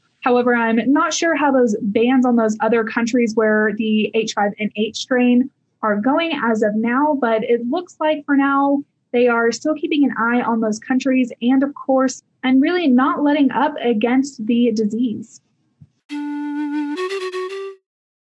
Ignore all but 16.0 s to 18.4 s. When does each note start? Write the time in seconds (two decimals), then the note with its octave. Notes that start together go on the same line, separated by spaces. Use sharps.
16.10 D4
16.96 F#4
17.09 G4
17.20 F#4
17.32 F#4
17.49 G4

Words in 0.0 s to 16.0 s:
However, I'm not sure how those bans on those other countries where the H5N8 strain are going as of now, but it looks like for now they are still keeping an eye on those countries and, of course, and really not letting up against the disease.